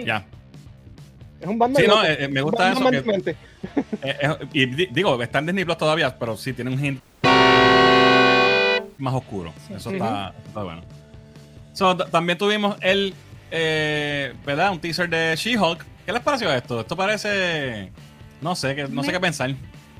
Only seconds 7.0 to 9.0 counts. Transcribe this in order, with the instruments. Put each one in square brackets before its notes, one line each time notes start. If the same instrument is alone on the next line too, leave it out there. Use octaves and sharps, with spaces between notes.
[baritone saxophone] C3 [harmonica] G3 A3 [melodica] F#4 [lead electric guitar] B4 A#5